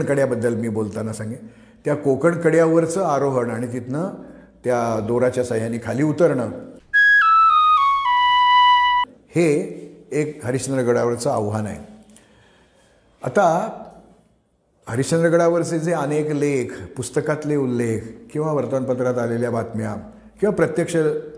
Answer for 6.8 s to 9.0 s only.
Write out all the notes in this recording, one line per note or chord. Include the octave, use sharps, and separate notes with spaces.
G#6
E6
D#6
C#6
B5